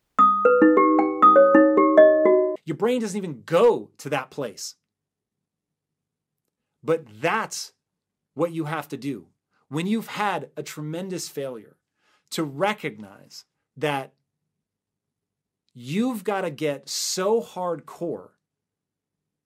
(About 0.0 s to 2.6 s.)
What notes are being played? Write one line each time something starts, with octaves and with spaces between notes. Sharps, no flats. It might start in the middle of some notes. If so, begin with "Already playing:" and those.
D#6
B4
D#4
G4
G5
D#6
C#5
D#4
G4
D#5
F#4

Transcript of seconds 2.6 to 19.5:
Your brain doesn't even go to that place. But that's what you have to do when you've had a tremendous failure to recognize that you've got to get so hardcore